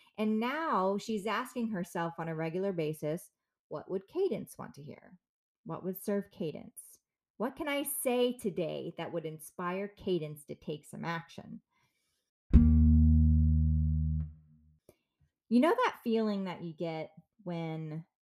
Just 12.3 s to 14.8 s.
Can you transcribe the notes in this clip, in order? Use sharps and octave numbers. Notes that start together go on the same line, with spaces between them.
D#2 A#3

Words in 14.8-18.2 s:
You know that feeling that you get when